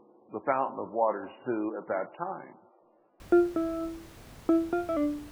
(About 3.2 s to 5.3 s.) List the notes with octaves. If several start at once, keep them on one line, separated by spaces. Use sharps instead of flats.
F4
E4
E4
F4
E4
D4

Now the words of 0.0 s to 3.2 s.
the fountain of waters to at that time?